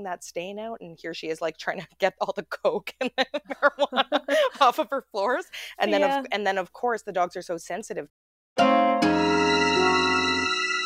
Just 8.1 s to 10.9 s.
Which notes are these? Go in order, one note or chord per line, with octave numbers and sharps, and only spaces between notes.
A3 C4 D#4 C#5 F5
F2 C#4 D#4 G#4 A#5 E6 F6 B6
F#4